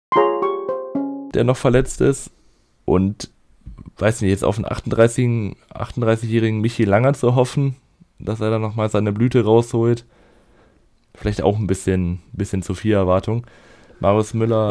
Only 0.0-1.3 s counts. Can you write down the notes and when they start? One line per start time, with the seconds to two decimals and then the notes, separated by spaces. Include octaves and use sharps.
0.12 C6
0.16 F4 G#4 C#5 A#5
0.42 G4 C#6
0.69 C5
0.95 C#4